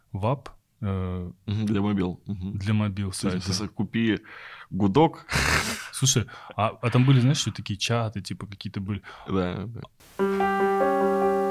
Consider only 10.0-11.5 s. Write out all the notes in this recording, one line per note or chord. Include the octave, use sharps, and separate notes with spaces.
G3
G4
G3
C#4
G3
G4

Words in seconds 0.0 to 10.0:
ВАП, Для мобил. Для мобил сайта. Купи гудок. Слушай, а, а там были, знаешь, что такие чаты, типа какие-то были. Да, да.